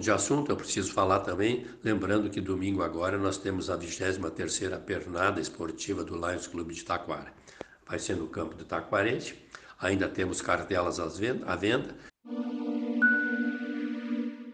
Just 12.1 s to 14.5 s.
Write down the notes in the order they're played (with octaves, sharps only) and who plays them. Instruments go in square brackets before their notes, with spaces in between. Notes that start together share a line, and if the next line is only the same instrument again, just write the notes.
[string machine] A#3 B3 D4
[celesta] F#6